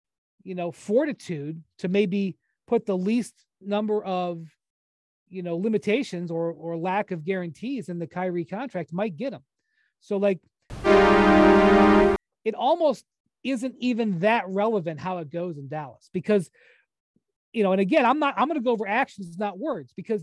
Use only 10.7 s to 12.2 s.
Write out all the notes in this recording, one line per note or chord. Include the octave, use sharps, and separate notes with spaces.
G3 G#3 D#4 F4 G4